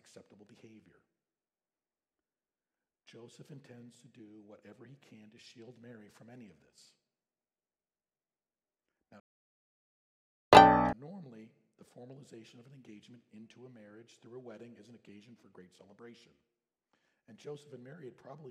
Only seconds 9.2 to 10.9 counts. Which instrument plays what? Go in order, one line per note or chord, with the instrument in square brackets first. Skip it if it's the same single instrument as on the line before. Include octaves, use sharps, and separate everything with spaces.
[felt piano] B1 A5 [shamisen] B3 D4 G5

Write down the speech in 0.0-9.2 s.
acceptable behavior. Joseph intends to do whatever he can to shield Mary from any of this. Now,